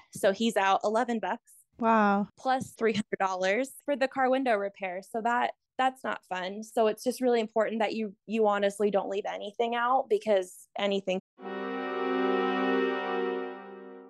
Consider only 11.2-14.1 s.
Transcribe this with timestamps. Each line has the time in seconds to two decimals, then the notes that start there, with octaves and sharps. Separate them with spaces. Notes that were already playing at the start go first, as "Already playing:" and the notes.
11.42 G3 C4 F#4 G4 A#4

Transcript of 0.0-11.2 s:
So he's out 11 bucks. Wow. Plus $300 for the car window repair. So that that's not fun. So it's just really important that you you honestly don't leave anything out because anything